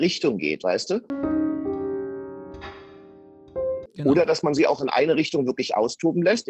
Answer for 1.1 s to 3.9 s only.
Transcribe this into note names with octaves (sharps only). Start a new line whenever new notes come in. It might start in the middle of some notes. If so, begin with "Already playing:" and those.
Already playing: C#4
D#4
G4
C5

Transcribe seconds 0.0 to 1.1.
Richtung geht, weißt du?